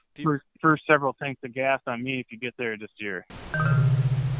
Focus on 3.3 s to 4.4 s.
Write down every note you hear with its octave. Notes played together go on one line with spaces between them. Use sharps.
D#3
B2
C#3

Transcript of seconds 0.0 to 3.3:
First, first several tanks of gas on me if you get there this year.